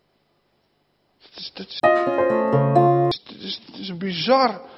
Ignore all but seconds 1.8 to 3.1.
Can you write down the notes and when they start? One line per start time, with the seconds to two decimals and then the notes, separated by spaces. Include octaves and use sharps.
1.83 F4 D#5
2.07 C#4
2.18 C5
2.30 A3
2.52 C#3 A4
2.76 F4